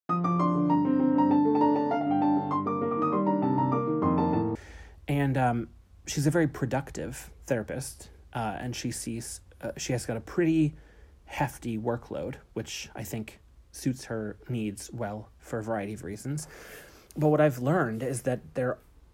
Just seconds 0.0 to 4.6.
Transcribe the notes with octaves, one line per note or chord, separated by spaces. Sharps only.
F3 D#6
F3 D6
D4 C6
D3
G2 A#5
C4
C4
G2 A#5
D3 A5
A3
A5
D4 A#5
D4 A5
D3 F5
F5
G2 G5
G2 A5
D3
G2 C6
A#3 D6
A#3
D6
D#3 D#6
G3 C6
D4 A#5
C3 A5
C3 A#5
A#3 D6
D#3
F2 C6
A#3 A5
A2 A5